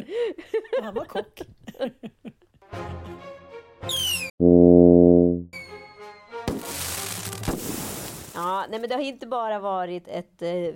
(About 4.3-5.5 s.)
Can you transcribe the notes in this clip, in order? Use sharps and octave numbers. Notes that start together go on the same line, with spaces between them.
F2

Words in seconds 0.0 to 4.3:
Han var kock.